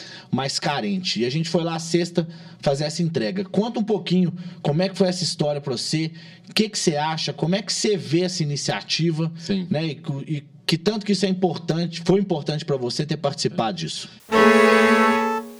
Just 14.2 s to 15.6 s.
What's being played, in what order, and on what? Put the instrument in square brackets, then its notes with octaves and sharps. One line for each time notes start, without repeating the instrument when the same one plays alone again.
[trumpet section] A3 [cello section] A#3 G#4 B4 [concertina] A4 A5 [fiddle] C#5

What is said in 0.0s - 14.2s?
mais carente. E a gente foi lá sexta fazer essa entrega. Conta um pouquinho como é que foi essa história para você, o que, que você acha, como é que você vê essa iniciativa, Sim. né? E, e que tanto que isso é importante, foi importante para você ter participado disso.